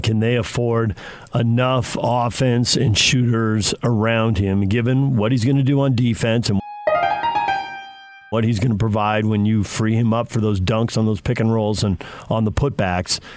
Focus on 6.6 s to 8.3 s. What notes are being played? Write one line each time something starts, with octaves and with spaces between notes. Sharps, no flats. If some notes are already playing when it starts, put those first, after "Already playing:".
Already playing: G#5
D#5
F5
G5
G#5
A#5
G#5
G5